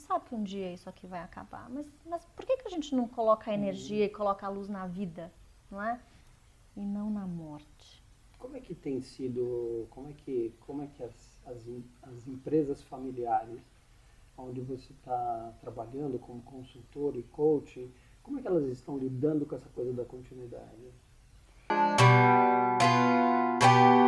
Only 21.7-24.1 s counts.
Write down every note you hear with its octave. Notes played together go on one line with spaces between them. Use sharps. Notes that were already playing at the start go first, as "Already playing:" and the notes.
Already playing: F3 G#3 D4
B2 G3 B3
B2 B3 F4
B2 B3 D#4 G4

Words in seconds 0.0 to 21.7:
sabe que um dia isso aqui vai acabar, mas, mas por que, que a gente não coloca a energia e coloca a luz na vida, não é? E não na morte. Como é que tem sido, como é que, como é que as, as, as empresas familiares, onde você está trabalhando como consultor e coaching, como é que elas estão lidando com essa coisa da continuidade?